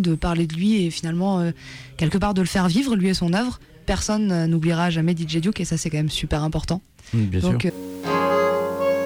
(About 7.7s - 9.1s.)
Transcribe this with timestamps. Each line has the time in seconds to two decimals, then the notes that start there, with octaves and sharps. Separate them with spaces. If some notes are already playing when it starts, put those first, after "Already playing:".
Already playing: F#2
8.03 F#2 F3 G#3 C#4 G#4
8.30 G#4
8.80 C#5